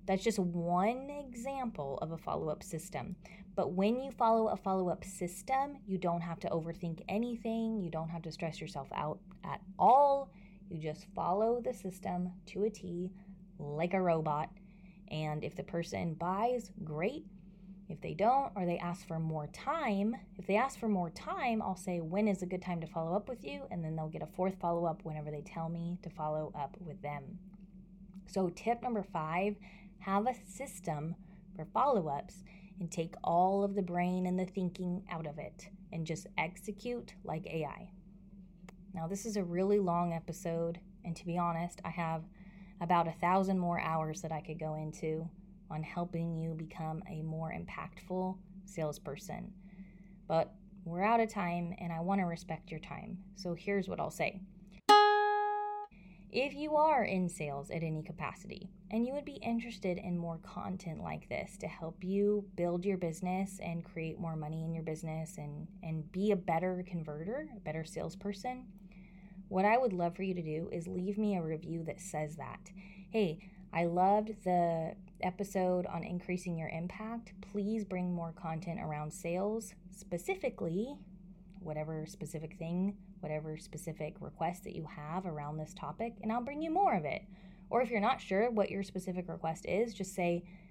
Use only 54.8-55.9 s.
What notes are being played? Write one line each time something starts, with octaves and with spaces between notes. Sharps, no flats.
G#4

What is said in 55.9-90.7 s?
If you are in sales at any capacity and you would be interested in more content like this to help you build your business and create more money in your business and, and be a better converter, a better salesperson, what I would love for you to do is leave me a review that says that. Hey, I loved the episode on increasing your impact. Please bring more content around sales, specifically, whatever specific thing, whatever specific request that you have around this topic, and I'll bring you more of it. Or if you're not sure what your specific request is, just say,